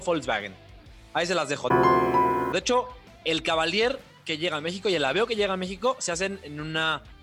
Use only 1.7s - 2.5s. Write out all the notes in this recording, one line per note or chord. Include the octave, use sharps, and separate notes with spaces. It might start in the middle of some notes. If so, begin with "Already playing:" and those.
Already playing: D2 C3 F3 B5
C6
B5